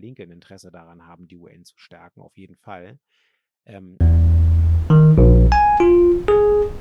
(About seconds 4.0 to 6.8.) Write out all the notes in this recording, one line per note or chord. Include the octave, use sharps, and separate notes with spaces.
E2
D#3
A#1
G#5
F4
G#4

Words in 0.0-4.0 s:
Linke ein Interesse daran haben, die UN zu stärken, auf jeden Fall. Ähm,